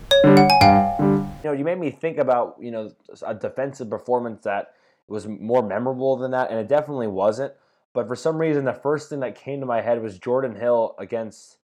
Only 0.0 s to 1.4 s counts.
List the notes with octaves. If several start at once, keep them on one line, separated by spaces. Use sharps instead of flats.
C#5
D3 G3
F#5
G#5
G2 F5 G5
D3 G3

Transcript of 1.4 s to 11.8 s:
know you made me think about you know a defensive performance that was more memorable than that, and it definitely wasn't. But for some reason, the first thing that came to my head was Jordan Hill against